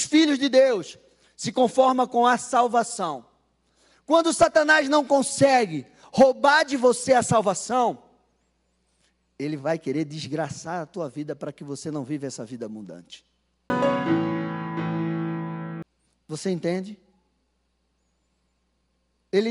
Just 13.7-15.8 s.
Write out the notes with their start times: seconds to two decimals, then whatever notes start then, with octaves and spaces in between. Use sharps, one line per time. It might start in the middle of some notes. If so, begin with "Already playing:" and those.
Already playing: C#3 F#3 B3 C#4 B4
13.82 C#4 C#5
14.06 A2 E3
14.77 A2 E3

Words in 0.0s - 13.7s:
filhos de Deus, se conformam com a salvação. Quando Satanás não consegue roubar de você a salvação, ele vai querer desgraçar a tua vida para que você não viva essa vida abundante.